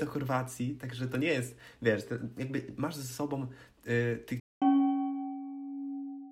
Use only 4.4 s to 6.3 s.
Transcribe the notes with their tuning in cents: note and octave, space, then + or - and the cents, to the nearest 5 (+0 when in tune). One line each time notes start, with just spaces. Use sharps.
C#4 +0 G5 -40